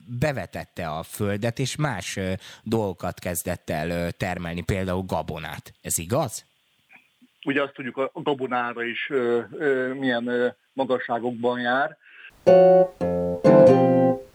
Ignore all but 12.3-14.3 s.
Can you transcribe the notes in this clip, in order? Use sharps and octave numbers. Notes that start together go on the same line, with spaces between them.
F3 F#4 C#5
F2
D3 E3 G3 B3 D4 C5
B2 F3 C4 G4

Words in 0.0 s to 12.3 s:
bevetette a földet, és más dolgokat kezdett el termelni, például gabonát. Ez igaz? Ugye azt tudjuk, a gabonára is ö, ö, milyen ö, magasságokban jár.